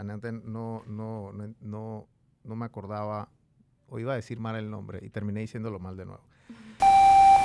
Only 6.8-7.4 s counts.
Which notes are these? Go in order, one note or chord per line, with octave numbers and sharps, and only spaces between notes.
G5